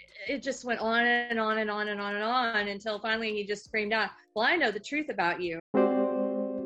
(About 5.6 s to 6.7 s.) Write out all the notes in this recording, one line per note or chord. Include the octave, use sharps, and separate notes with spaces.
G#3 C4 F#4 G4 C5 D5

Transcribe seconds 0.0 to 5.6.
It just went on and on and on and on and on until finally he just screamed out, Well, I know the truth about you.